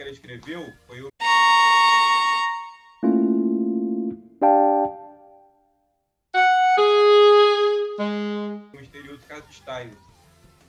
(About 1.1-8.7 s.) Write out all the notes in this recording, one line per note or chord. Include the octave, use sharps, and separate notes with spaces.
A#5 C#6
A3 A#3 C#4 E4 F4
D4 G4 D5 F5 G5 A5
F#5
G#4
G#3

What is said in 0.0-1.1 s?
ela escreveu foi O